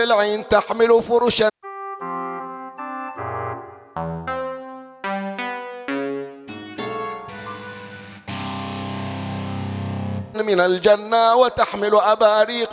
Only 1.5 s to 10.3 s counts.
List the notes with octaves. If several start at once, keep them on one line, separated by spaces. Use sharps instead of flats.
G4
F3 C4 G4
C4
C4 D4 A5
F#2 A#2 G4 G#4
E2
C4
G3
B3
C#3
G#2 F#4
B1 G#3 A4 C#5 F5 C#6
G#2 G3 B4
C6 D6
G2 C3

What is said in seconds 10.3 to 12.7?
من الجنة وتحمل أباريق